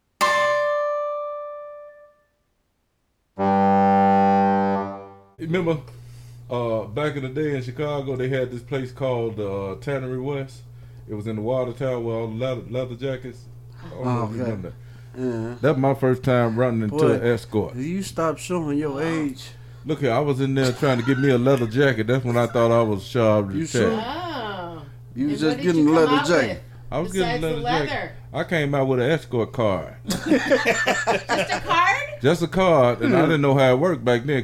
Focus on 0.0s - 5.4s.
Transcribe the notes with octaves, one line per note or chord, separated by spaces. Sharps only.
D5 C6
G2 G3